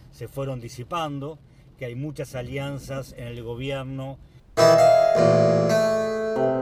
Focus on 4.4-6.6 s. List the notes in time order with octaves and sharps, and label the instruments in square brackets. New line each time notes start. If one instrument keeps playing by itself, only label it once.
[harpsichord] D#3 E3 E4 [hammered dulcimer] G#4 D#5 E5
[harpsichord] F5
A1 A#2
A3
[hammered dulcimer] C3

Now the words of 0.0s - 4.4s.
se fueron disipando, que hay muchas alianzas en el gobierno